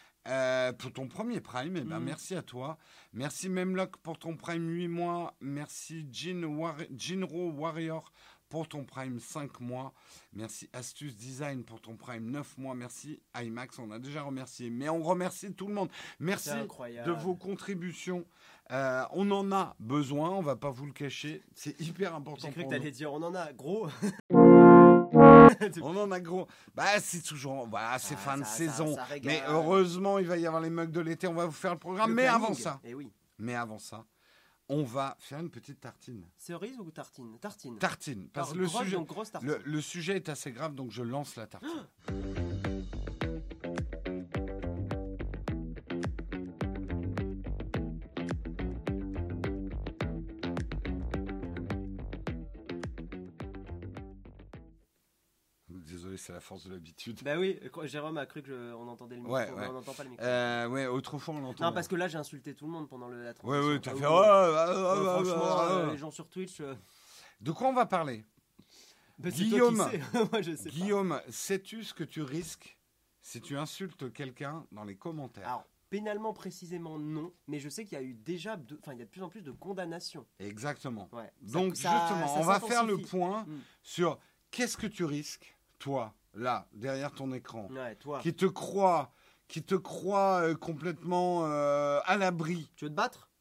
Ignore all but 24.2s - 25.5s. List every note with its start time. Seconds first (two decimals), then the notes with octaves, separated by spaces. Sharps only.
24.31 C#3 F3 A#3 F4
25.13 D#3 A#3 C#4